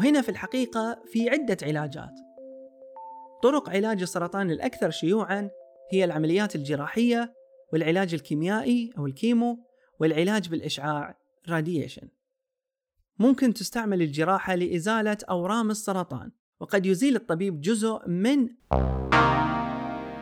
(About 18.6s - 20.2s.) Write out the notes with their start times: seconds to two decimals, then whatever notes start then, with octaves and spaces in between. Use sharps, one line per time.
18.71 C2
19.12 C3 D#3 A#3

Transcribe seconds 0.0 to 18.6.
وهنا في الحقيقة في عدة علاجات. طرق علاج السرطان الأكثر شيوعا هي العمليات الجراحية والعلاج الكيميائي أو ال chemo والعلاج بالإشعاع radiation ممكن تستعمل الجراحة لإزالة أورام السرطان وقد يزيل الطبيب جزء من